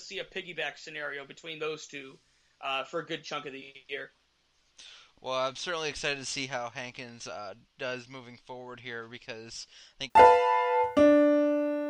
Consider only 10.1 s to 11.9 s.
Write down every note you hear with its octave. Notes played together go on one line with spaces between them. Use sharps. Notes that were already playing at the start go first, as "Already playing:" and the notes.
B4 F5 A5
D4